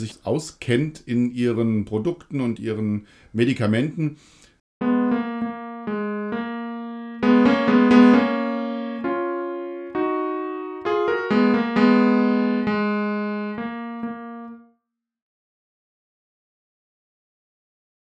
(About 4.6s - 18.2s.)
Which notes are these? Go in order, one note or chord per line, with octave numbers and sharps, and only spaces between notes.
G#3 B3
A#3
A#3
G#3
A#3
G#3 B3
A#3 C#4
G#3 B3
G#3 B3
A#3 C#4
C#4 F4
D#4 F#4
F4 G#4
F#4 A#4
G#3 B3
A#3
G#3 B3
G#3
A#3
A#3